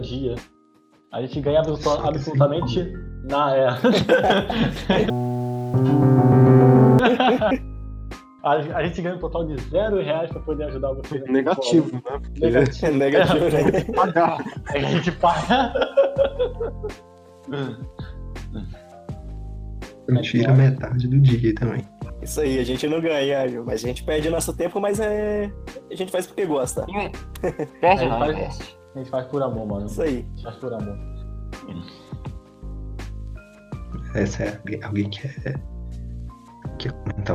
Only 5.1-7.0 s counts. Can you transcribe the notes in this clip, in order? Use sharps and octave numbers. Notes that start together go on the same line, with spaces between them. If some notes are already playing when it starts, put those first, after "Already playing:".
Already playing: B2
C3
D3
C3
B2
C3
C3
B3
A3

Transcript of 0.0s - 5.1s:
dia. A gente ganha absolu- absolutamente na. É.